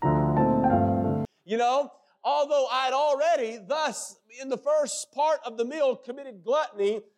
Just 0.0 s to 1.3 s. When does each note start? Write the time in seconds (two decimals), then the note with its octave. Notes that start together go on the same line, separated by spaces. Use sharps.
0.02 D2 D3 F3 A#5
0.36 A#2 A3 C4 D#4 A5
0.64 G5
0.70 G2 F3 A3 C4 F5
1.04 D3 A3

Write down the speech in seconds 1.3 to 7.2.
You know, although I'd already, thus, in the first part of the meal, committed gluttony,